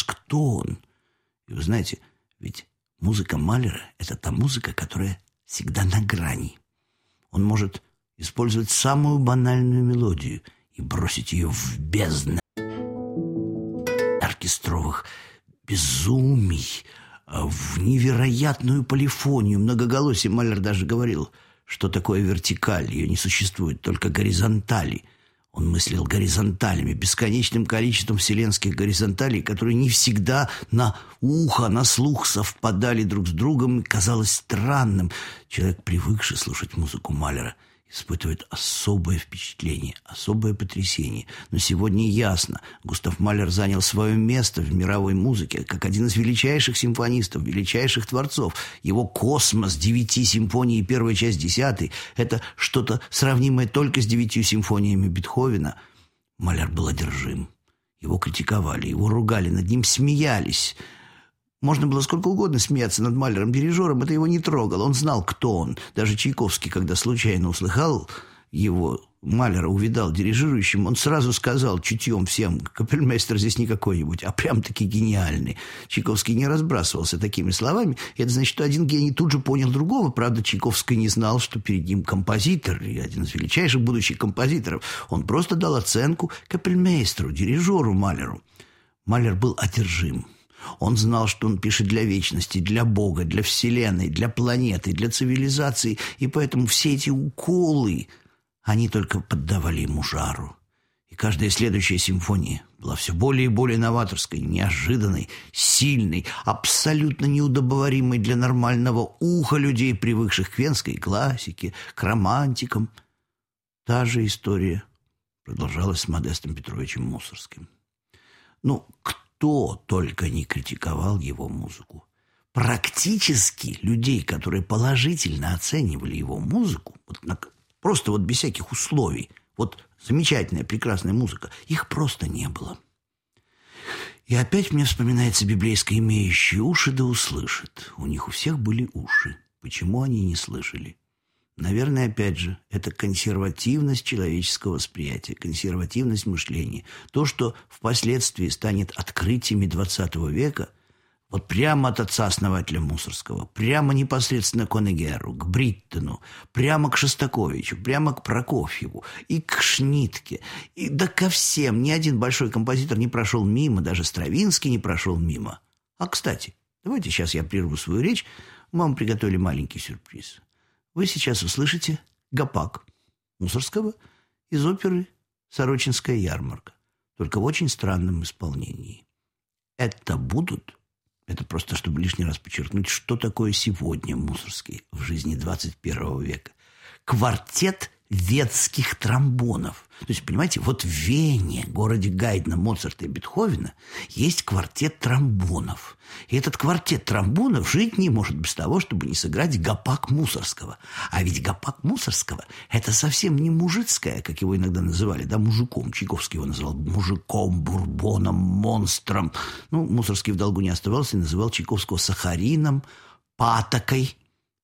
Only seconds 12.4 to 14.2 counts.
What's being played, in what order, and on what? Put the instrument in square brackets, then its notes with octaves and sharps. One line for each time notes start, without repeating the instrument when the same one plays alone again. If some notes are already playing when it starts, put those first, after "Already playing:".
[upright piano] A2 [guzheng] A4
[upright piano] B3
B3
E3
A2
A2
B3
[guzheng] B4
[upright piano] B3 [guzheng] A4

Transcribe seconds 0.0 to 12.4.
Кто он? И вы знаете, ведь музыка Малера— это та музыка, которая всегда на грани. Он может использовать самую банальную мелодию и бросить ее в бездны